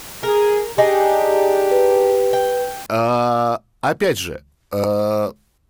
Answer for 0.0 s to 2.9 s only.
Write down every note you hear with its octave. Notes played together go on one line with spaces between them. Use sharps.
G#4 A#4
D4 D#4 G4 G#4
B4
G5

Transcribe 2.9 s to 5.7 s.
А, опять же, а,